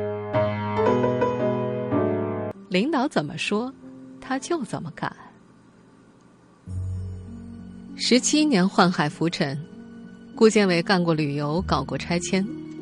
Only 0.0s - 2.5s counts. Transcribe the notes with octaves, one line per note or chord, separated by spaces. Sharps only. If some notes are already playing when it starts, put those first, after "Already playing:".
Already playing: G#2 G#3
G#2 G#3
A4
B2 G#3 B4
B4
B4
B2 G#3
G#2 F#3 A3 D4